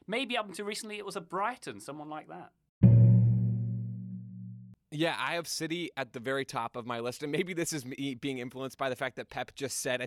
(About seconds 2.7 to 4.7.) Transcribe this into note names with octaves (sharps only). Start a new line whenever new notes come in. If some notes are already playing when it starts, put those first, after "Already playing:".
A#2 F#3